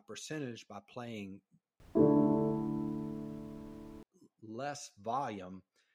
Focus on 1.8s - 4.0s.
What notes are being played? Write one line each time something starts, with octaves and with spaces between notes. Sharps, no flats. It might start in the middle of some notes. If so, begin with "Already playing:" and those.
D3 A3 E4